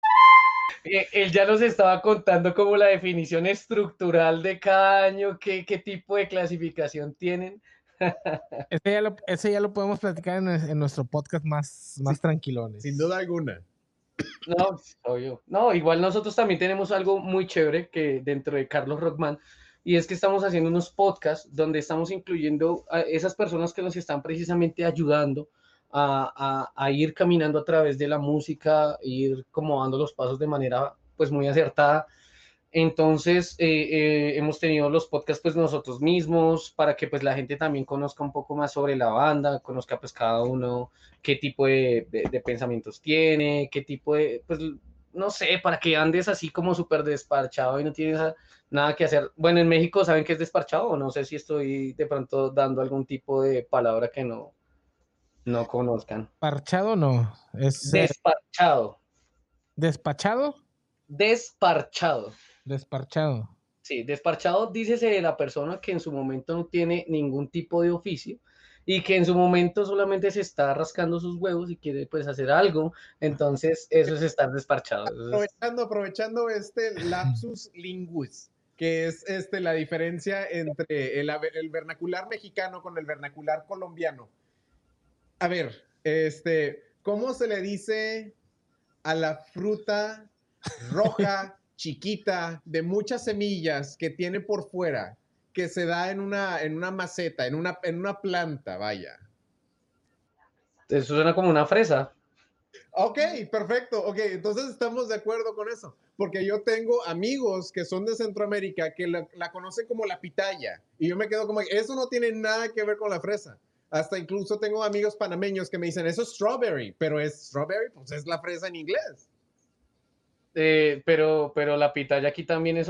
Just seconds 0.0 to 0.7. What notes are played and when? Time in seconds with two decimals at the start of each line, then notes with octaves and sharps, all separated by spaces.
0.03 A5
0.09 B5
0.15 C6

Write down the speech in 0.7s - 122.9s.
eh, él ya nos estaba contando como la definición estructural de cada año, qué, qué tipo de clasificación tienen. Ese ya lo, ese ya lo podemos platicar en, en nuestro podcast más, más tranquilones. sin duda alguna. No, obvio. No, igual nosotros también tenemos algo muy chévere que dentro de Carlos Rockman, y es que estamos haciendo unos podcasts donde estamos incluyendo a esas personas que nos están precisamente ayudando a, ir caminando a través de la música, ir como dando los pasos de manera pues muy acertada. Entonces, eh, eh, hemos tenido los podcasts pues nosotros mismos para que pues la gente también conozca un poco más sobre la banda, conozca pues cada uno qué tipo de, pensamientos tiene, qué tipo de, pues no sé, para que andes así como súper desparchado y no tienes nada que hacer. Bueno, en México saben que es desparchado no sé si estoy de pronto dando algún tipo de palabra que no, no conozcan. Parchado no, es Desparchado, despachado, desparchado. desparchado. Sí, desparchado, dícese de la persona que en su momento no tiene ningún tipo de oficio y que en su momento solamente se está rascando sus huevos y quiere pues hacer algo, entonces eso es estar desparchado. Aprovechando, aprovechando este lapsus linguis, que es este, la diferencia entre el, el vernacular mexicano con el vernacular colombiano. A ver, este, ¿cómo se le dice a la fruta roja, chiquita, de muchas semillas que tiene por fuera, que se da en una, en una maceta, en una, en una planta, vaya? Eso suena como una fresa. Ok, perfecto. Ok, entonces estamos de acuerdo con eso. Porque yo tengo amigos que son de Centroamérica que la, la conocen como la pitaya. Y yo me quedo como, eso no tiene nada que ver con la fresa. Hasta incluso tengo amigos panameños que me dicen, eso es strawberry. Pero es strawberry, pues es la fresa en inglés. Eh, pero, pero la pitaya aquí también es